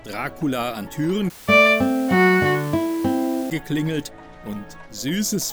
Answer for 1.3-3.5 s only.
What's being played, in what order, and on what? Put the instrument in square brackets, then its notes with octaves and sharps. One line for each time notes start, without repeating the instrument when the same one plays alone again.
[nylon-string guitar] A3 [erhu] D5
[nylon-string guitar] C4
[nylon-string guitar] F#3 [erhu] F#4
[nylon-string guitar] D3
E4
C4